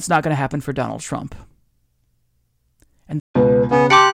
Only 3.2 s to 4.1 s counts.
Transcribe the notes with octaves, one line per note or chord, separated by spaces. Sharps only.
C#2 B2 B4
C#3 B3 G#5
G4 A5 C6 D6 F#6 C#7 D7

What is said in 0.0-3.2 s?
it's not going to happen for Donald Trump. And